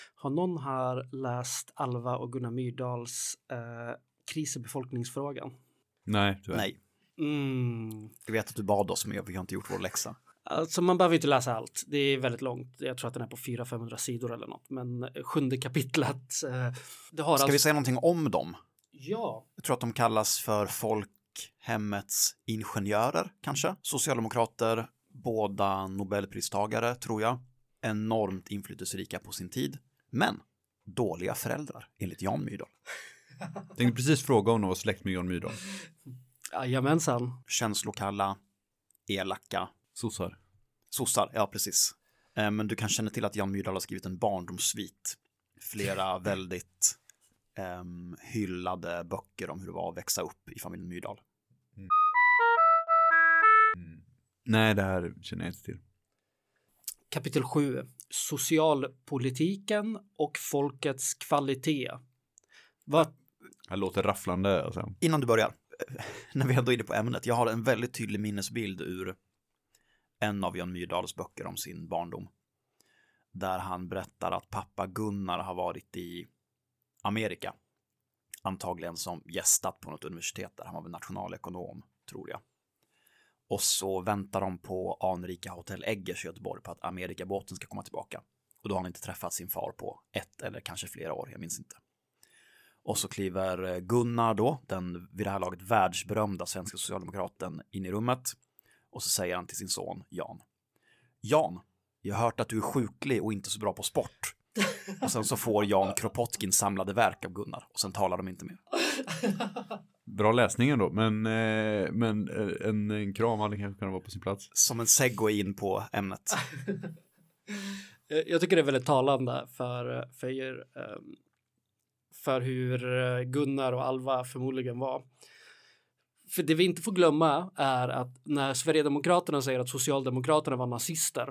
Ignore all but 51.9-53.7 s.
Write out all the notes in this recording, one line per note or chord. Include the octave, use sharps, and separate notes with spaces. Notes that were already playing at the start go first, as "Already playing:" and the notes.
D#6
B5
A#4
E5
E5
E4
A4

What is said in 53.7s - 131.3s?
Nej, det här känner jag inte till. Kapitel 7. Socialpolitiken och folkets kvalitet. Vad det låter rafflande alltså. Innan du börjar, när vi ändå är inne på ämnet, jag har en väldigt tydlig minnesbild ur en av Jan Myrdals böcker om sin barndom. Där han berättar att pappa Gunnar har varit i Amerika. Antagligen som gästat på något universitet där. Han var väl nationalekonom, tror jag. Och så väntar de på anrika Hotell Eggers i Göteborg på att Amerikabåten ska komma tillbaka. Och då har han inte träffat sin far på ett eller kanske flera år, jag minns inte. Och så kliver eh, Gunnar då, den vid det här laget världsberömda svenska socialdemokraten, in i rummet. Och så säger han till sin son Jan. Jan, jag har hört att du är sjuklig och inte så bra på sport. Och sen så får Jan Kropotkins samlade verk av Gunnar och sen talar de inte mer. Bra läsning ändå, men, eh, men eh, en, en kram hade kanske kunnat vara på sin plats. Som en segway in på ämnet. Jag tycker det är väldigt talande för, för, er, ehm, för hur eh, Gunnar och Alva förmodligen var. För det vi inte får glömma är att när Sverigedemokraterna säger att Socialdemokraterna var nazister